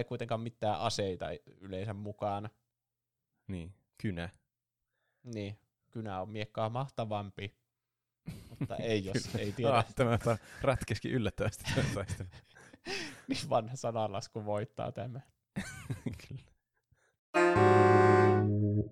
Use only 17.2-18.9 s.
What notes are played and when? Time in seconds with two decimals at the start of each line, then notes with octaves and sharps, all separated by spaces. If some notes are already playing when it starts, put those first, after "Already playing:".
17.35 F3 D#4 F4
17.56 G#2 F3 G3 F#4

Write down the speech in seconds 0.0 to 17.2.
kuitenkaan mitään aseita yleensä mukana. Niin. Kynä. Niin, kynä on miekkaa mahtavampi. Mutta ei jos ei tiedä. Ah, tämä ratkeskin yllättävästi niin vanha sananlasku voittaa tämä. Kyllä.